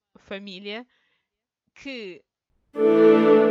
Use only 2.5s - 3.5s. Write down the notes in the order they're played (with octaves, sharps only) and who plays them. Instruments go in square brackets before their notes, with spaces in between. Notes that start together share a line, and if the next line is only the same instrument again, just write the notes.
[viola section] E3 A3 D4 A4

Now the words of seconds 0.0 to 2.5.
família que